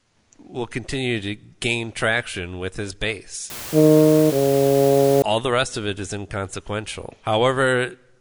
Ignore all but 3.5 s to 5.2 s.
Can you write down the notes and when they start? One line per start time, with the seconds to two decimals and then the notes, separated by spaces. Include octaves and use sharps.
3.74 D#3
4.32 C#3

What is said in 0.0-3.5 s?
will continue to gain traction with his base.